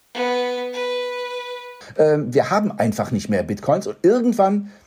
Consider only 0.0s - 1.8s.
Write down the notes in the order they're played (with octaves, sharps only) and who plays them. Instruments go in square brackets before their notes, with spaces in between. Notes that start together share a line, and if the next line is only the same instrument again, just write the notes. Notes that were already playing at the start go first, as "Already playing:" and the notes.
[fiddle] B3
B4